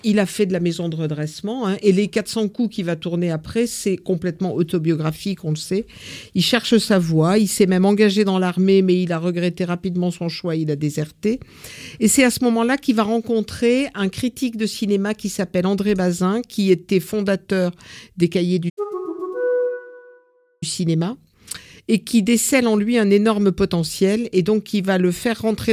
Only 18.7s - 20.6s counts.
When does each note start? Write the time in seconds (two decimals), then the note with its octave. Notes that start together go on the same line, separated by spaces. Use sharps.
18.78 G#4
18.92 F#4
19.06 E4
19.20 F#4
19.33 B4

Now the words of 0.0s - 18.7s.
il a fait de la maison de redressement, hein, et les 400 coups qu'il va tourner après, c'est complètement autobiographique, on le sait. Il cherche sa voie, il s'est même engagé dans l'armée, mais il a regretté rapidement son choix, il a déserté. Et c'est à ce moment-là qu'il va rencontrer un critique de cinéma qui s'appelle André Bazin, qui était fondateur des cahiers du